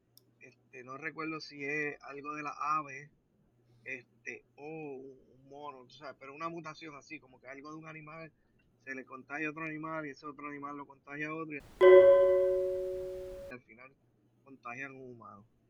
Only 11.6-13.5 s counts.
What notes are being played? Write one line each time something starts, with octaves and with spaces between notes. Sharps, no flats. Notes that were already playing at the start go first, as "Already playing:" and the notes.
F#4 C#5